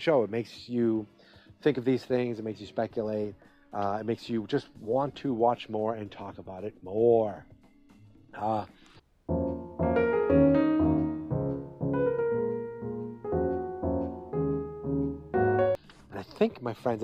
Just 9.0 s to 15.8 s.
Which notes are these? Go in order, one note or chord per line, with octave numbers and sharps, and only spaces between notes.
F#2 F3 A#3
F#2 F3 A#3
A#4
G#4
F#2 D#3 A#3 C#4
D#4
F#2 D#3 A#3
C#2 C#3 F3
C#2 C#3 F3
B4
A#4
A#4
A#2 G#3
A#2 G#3
G#4
F#2 F3 A#3 F#4
F#2 F3 A#3
D#2 C#3 G#3 G#4
D#2 C#3 G#3
G#2 F#3 A#3 F#4
C#5